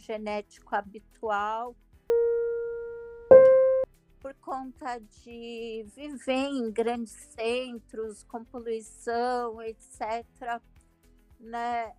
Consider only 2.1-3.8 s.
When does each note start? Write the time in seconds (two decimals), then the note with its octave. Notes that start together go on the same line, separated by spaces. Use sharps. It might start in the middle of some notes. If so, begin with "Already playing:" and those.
Already playing: A#4
3.31 C5